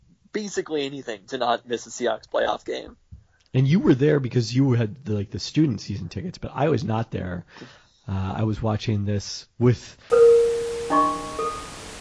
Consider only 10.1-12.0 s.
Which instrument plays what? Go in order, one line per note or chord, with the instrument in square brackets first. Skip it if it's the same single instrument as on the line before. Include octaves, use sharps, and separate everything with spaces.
[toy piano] A#4 B4
D4 E4 D#5 C6 C#6
A4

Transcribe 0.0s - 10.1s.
basically anything to not miss a Seahawks playoff game. And you were there because you had the, like the student season tickets, but I was not there. Uh, I was watching this with